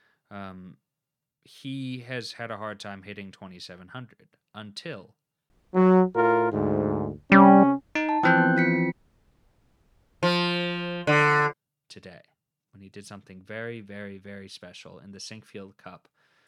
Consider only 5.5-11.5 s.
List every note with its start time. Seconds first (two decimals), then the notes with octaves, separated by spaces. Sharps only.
5.75 F#3
6.15 A2 F4 A#4
6.53 D2 G#2
7.32 C3 G3 C#4
7.95 D#4
8.09 A5
8.23 E3 F3 C4 G5 F#6 G6
8.38 B3
8.57 F4 B6 C#7
10.23 F3
11.07 D3